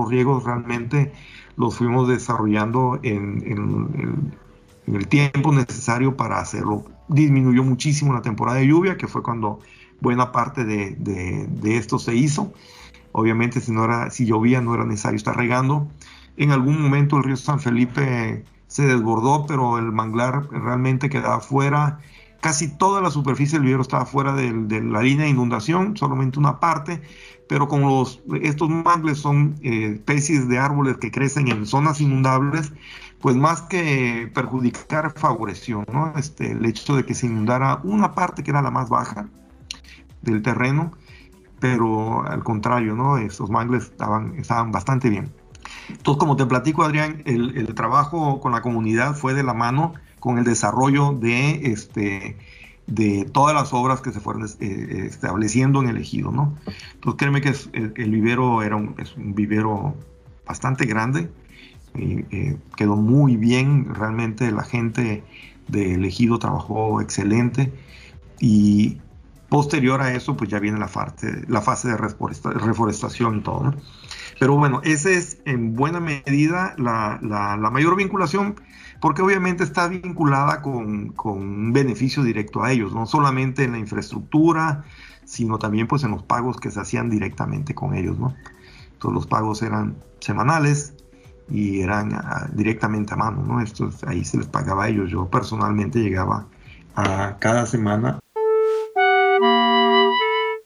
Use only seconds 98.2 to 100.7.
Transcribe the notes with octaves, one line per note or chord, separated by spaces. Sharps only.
A4
G4 F#5
A#3 B5
A4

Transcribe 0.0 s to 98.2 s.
los riegos realmente los fuimos desarrollando en, el tiempo necesario para hacerlo. Disminuyó muchísimo la temporada de lluvia, que fue cuando buena parte de, de, esto se hizo. Obviamente si, no era, si llovía no era necesario estar regando. En algún momento el río San Felipe se desbordó, pero el manglar realmente quedaba fuera. Casi toda la superficie del vivero estaba fuera de, la línea de inundación, solamente una parte, pero como los, estos mangles son eh, especies de árboles que crecen en zonas inundables, pues más que perjudicar, favoreció ¿no? este, el hecho de que se inundara una parte que era la más baja del terreno, pero al contrario, ¿no? estos mangles estaban, estaban bastante bien. Entonces, como te platico, Adrián, el, trabajo con la comunidad fue de la mano con el desarrollo de, este, de todas las obras que se fueron eh, estableciendo en el ejido, ¿no? Entonces, créeme que el, vivero era un, es un vivero bastante grande, eh, quedó muy bien, realmente la gente del ejido trabajó excelente y posterior a eso, pues ya viene la, parte, la fase de reforestación y todo, ¿no? Pero bueno, esa es en buena medida la, mayor vinculación, porque obviamente está vinculada con, un beneficio directo a ellos, no solamente en la infraestructura, sino también pues en los pagos que se hacían directamente con ellos, ¿no? Entonces los pagos eran semanales y eran ah, directamente a mano, ¿no? Esto, ahí se les pagaba a ellos. Yo personalmente llegaba a cada semana